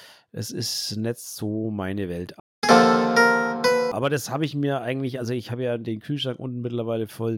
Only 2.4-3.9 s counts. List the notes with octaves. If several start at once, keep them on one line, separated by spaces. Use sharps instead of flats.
G#4
D#2 D3 F3 A4
A#4
B4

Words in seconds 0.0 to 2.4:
Es ist nicht so meine Welt.